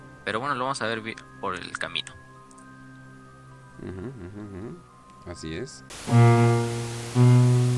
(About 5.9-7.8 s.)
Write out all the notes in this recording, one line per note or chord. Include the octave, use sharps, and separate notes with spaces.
A#2
B2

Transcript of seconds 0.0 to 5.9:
Pero bueno, lo vamos a ver por el camino. Así es.